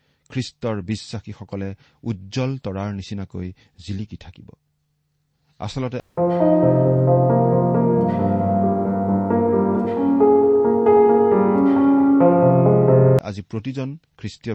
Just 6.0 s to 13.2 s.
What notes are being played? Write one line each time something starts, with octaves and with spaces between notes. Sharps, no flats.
F3
D#4
C3
C3
F3
A#3
F3
A#3
G2
G2
G2
G3
G2
G2
A#3
G3
A#3
C#4
G#4
G#4
A#3
G#4
A#3
G3
C#4
C#4
C#4
F3
C3
G#3
C3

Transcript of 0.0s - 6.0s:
খ্ৰীষ্টৰ বিশ্বাসীসকলে উজ্জ্বল তৰাৰ নিচিনাকৈ জিলিকি থাকিব। আচলতে